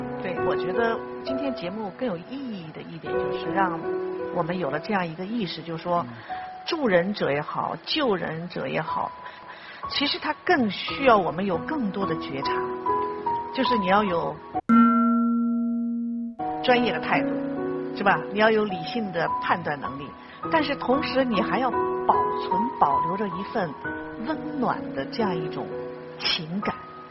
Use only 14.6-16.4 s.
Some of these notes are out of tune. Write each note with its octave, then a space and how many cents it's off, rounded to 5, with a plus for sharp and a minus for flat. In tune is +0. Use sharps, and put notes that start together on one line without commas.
A#3 +15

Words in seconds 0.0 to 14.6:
对，我觉得今天节目更有意义的一点就是让我们有了这样一个意识，就是说助人者也好，救人者也好，其实他更需要我们有更多的觉察。就是你要有